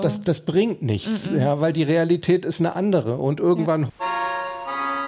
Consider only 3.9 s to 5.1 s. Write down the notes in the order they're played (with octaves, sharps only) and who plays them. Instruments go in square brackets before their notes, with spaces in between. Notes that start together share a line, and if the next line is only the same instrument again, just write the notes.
[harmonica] F4 C#5 A#5
C#4 B5 D#6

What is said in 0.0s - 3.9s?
das, das bringt nichts, mhm. ja, weil die Realität ist eine andere und irgendwann ja.